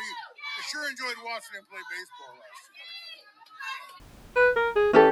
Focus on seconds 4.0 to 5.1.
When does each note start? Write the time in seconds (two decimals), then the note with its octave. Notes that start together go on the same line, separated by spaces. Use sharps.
4.36 B4
4.56 A#4
4.76 G#4
4.93 E3 C#4 G4 A4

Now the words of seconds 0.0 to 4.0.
We sure enjoyed watching him play baseball last year.